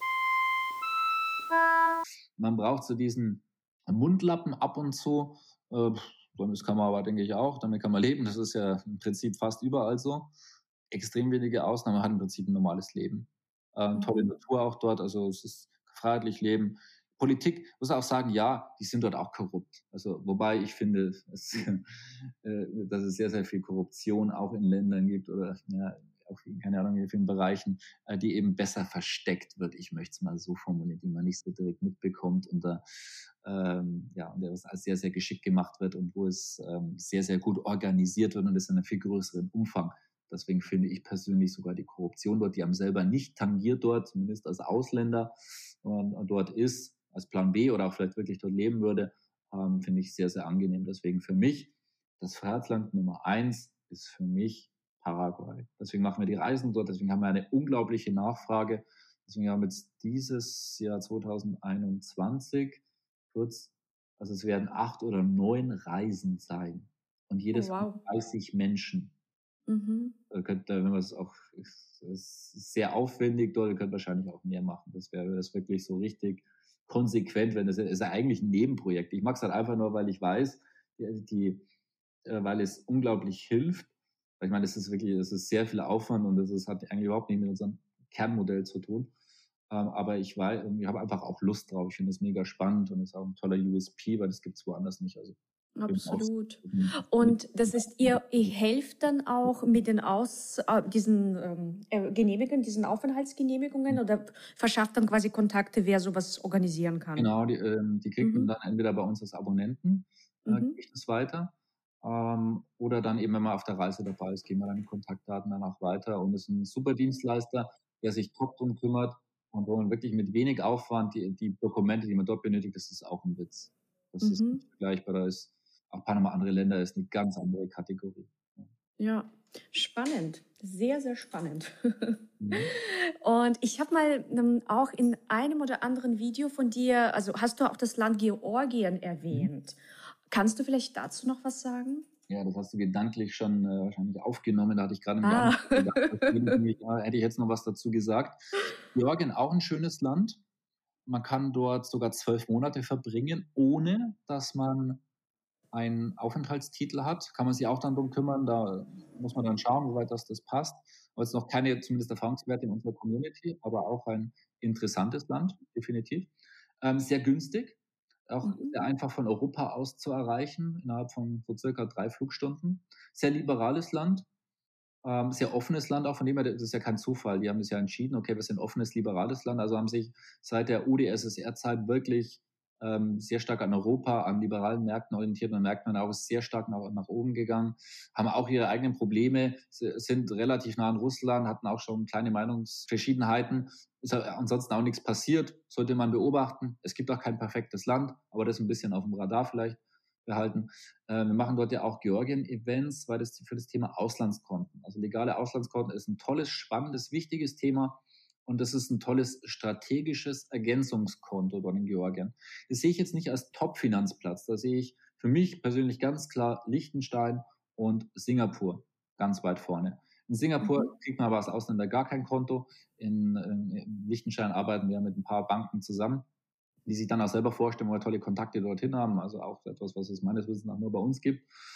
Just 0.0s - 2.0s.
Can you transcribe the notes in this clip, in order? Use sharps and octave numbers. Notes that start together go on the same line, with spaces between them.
C6
E6
E4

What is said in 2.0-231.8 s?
Man braucht so diesen Mundlappen ab und zu. Äh, das kann man aber, denke ich, auch. Damit kann man leben. Das ist ja im Prinzip fast überall so extrem wenige Ausnahmen, hat im Prinzip ein normales Leben. Ähm, mhm. Tolle Natur auch dort, also es ist freiheitlich Leben. Politik, muss auch sagen, ja, die sind dort auch korrupt. Also wobei ich finde, es, äh, dass es sehr, sehr viel Korruption auch in Ländern gibt oder ja, auch in, keine Ahnung, in vielen Bereichen, äh, die eben besser versteckt wird. Ich möchte es mal so formulieren, die man nicht so direkt mitbekommt und da ähm, ja, und der was als sehr, sehr geschickt gemacht wird und wo es ähm, sehr, sehr gut organisiert wird und es in einem viel größeren Umfang Deswegen finde ich persönlich sogar die Korruption dort, die haben selber nicht tangiert dort, zumindest als Ausländer und dort ist, als Plan B oder auch vielleicht wirklich dort leben würde, ähm, finde ich sehr, sehr angenehm. Deswegen für mich, das Freiheitsland Nummer eins ist für mich Paraguay. Deswegen machen wir die Reisen dort, deswegen haben wir eine unglaubliche Nachfrage. Deswegen haben wir jetzt dieses Jahr 2021 kurz, also es werden acht oder neun Reisen sein. Und jedes oh, wow. 30 Menschen. Mhm. Könnte, wenn man es auch, es ist sehr aufwendig dort, könnte wahrscheinlich auch mehr machen. Das wäre das wirklich so richtig konsequent, wenn das ist ja eigentlich ein Nebenprojekt. Ich mag es halt einfach nur, weil ich weiß, die, die äh, weil es unglaublich hilft. Ich meine, es ist wirklich, es ist sehr viel Aufwand und es hat eigentlich überhaupt nicht mit unserem Kernmodell zu tun. Ähm, aber ich weiß, ich habe einfach auch Lust drauf. Ich finde es mega spannend und es ist auch ein toller USP, weil das gibt es woanders nicht. Also Absolut. Und das ist ihr, ihr helft dann auch mit den Aus, äh, diesen ähm, äh, Genehmigungen, diesen Aufenthaltsgenehmigungen oder verschafft dann quasi Kontakte, wer sowas organisieren kann? Genau, die, ähm, die kriegt mhm. man dann entweder bei uns als Abonnenten, äh, mhm. ich das weiter, ähm, oder dann eben, wenn man auf der Reise dabei ist, gehen wir dann die Kontaktdaten dann auch weiter und ist ein super Dienstleister, der sich top drum kümmert und wo man wirklich mit wenig Aufwand die, die Dokumente, die man dort benötigt, das ist auch ein Witz. Das mhm. ist nicht vergleichbar. Da ist Panama, andere Länder ist eine ganz andere Kategorie. Ja, spannend. Sehr, sehr spannend. Mhm. Und ich habe mal ähm, auch in einem oder anderen Video von dir, also hast du auch das Land Georgien erwähnt. Mhm. Kannst du vielleicht dazu noch was sagen? Ja, das hast du gedanklich schon äh, wahrscheinlich aufgenommen. Da hatte ich gerade ah. gedacht, ja, hätte ich jetzt noch was dazu gesagt. Georgien auch ein schönes Land. Man kann dort sogar zwölf Monate verbringen, ohne dass man einen Aufenthaltstitel hat, kann man sich auch dann drum kümmern. Da muss man dann schauen, soweit das, das passt. Aber es ist noch keine, zumindest Erfahrungswerte in unserer Community, aber auch ein interessantes Land, definitiv. Ähm, sehr günstig, auch mhm. sehr einfach von Europa aus zu erreichen, innerhalb von so circa drei Flugstunden. Sehr liberales Land, ähm, sehr offenes Land, auch von dem her, das ist ja kein Zufall. Die haben das ja entschieden, okay, wir sind ein offenes, liberales Land. Also haben sich seit der UdSSR-Zeit wirklich ähm, sehr stark an Europa, an liberalen Märkten orientiert. Man merkt man auch, ist sehr stark nach, nach oben gegangen, haben auch ihre eigenen Probleme, sind relativ nah an Russland, hatten auch schon kleine Meinungsverschiedenheiten. Ist ansonsten auch nichts passiert, sollte man beobachten. Es gibt auch kein perfektes Land, aber das ein bisschen auf dem Radar vielleicht behalten. Äh, wir machen dort ja auch Georgien-Events, weil das für das Thema Auslandskonten. Also legale Auslandskonten ist ein tolles, spannendes, wichtiges Thema und das ist ein tolles strategisches Ergänzungskonto bei den Georgien. Das sehe ich jetzt nicht als Top-Finanzplatz. Da sehe ich für mich persönlich ganz klar Liechtenstein und Singapur ganz weit vorne. In Singapur mhm. kriegt man aber als Ausländer gar kein Konto. In, in Liechtenstein arbeiten wir mit ein paar Banken zusammen, die sich dann auch selber vorstellen, wo wir tolle Kontakte dorthin haben. Also auch etwas, was es meines Wissens auch nur bei uns gibt.